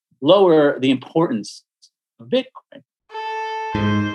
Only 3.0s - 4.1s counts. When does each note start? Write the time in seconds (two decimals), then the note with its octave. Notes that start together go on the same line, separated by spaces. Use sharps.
3.12 A4
3.75 G#2 C5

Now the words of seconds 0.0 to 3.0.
lower the importance of Bitcoin.